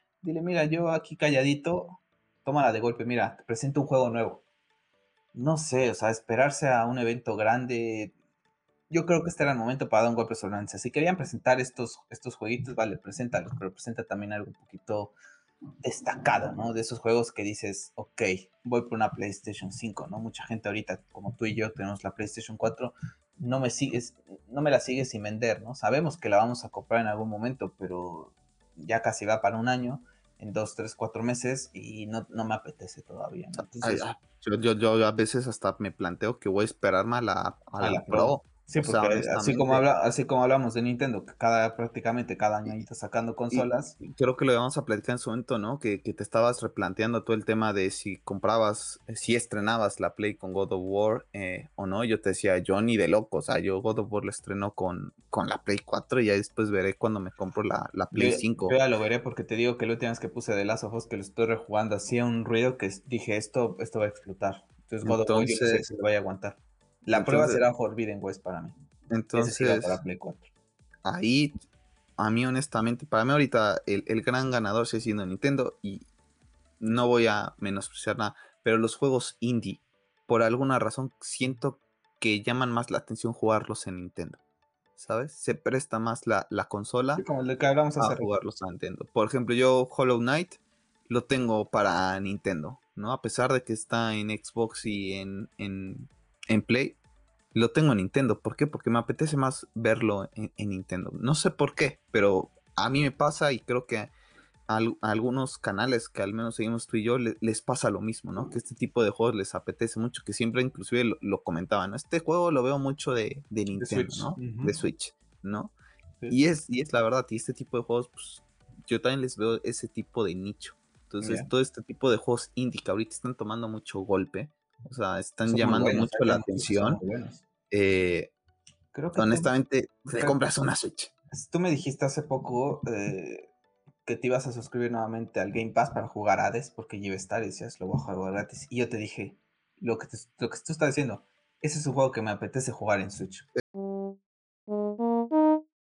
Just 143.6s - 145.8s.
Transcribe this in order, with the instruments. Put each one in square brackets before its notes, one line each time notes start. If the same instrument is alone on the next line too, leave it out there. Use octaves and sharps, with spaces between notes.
[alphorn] G3
G#3
A#3
D#4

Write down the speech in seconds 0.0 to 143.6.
Dile, mira, yo aquí calladito, tómala de golpe, mira, te presento un juego nuevo. No sé, o sea, esperarse a un evento grande. Yo creo que este era el momento para dar un golpe sobre Si querían presentar estos, estos jueguitos, vale, preséntalos, pero presenta también algo un poquito destacado, ¿no? De esos juegos que dices, ok, voy por una PlayStation 5, ¿no? Mucha gente ahorita, como tú y yo, tenemos la PlayStation 4, no me sigues, no me la sigues sin vender, ¿no? Sabemos que la vamos a comprar en algún momento, pero ya casi va para un año, en dos, tres, cuatro meses, y no, me apetece todavía. yo, yo, a veces hasta me planteo que voy a esperarme a la, a, la, Pro. Sí, porque así como, habla, así como hablamos de Nintendo, que cada, prácticamente cada año está sacando consolas. creo que lo vamos a platicar en su momento, ¿no? Que, te estabas replanteando todo el tema de si comprabas, si estrenabas la Play con God of War eh, o no. Yo te decía, yo ni de loco, o sea, yo God of War lo estreno con, con la Play 4 y ya después veré cuando me compro la, Play 5. Yo ya lo veré porque te digo que la última vez que puse de las ojos que lo estoy rejugando hacía un ruido que dije, esto, esto va a explotar. Entonces God of War yo sé si lo vaya a aguantar. La prueba será Forbidden West para mí. Entonces, ahí, a mí honestamente, para mí ahorita el, gran ganador sigue siendo Nintendo y no voy a menospreciar nada, pero los juegos indie, por alguna razón, siento que llaman más la atención jugarlos en Nintendo. ¿Sabes? Se presta más la, consola como el que hablamos a jugarlos a Nintendo. Por ejemplo, yo Hollow Knight lo tengo para Nintendo, ¿no? A pesar de que está en Xbox y en, en, en Play, lo tengo en Nintendo. ¿Por qué? Porque me apetece más verlo en, Nintendo. No sé por qué, pero a mí me pasa y creo que a, algunos canales que al menos seguimos tú y yo les pasa lo mismo, ¿no? Que este tipo de juegos les apetece mucho, que siempre inclusive lo, comentaban, ¿no? Este juego lo veo mucho de, Nintendo, ¿no? De Switch, ¿no? Y, es, y es la verdad, y este tipo de juegos, pues yo también les veo ese tipo de nicho. Entonces, todo este tipo de juegos indie que ahorita están tomando mucho golpe, o sea, están llamando mucho la atención. Eh, Creo que honestamente, te compras una Switch. Tú me dijiste hace poco eh, que te ibas a suscribir nuevamente al Game Pass para jugar Hades, porque lleva estar y decías, lo voy a jugar gratis. Y yo te dije, lo que, lo que tú estás diciendo, ese es un juego que me apetece jugar en Switch.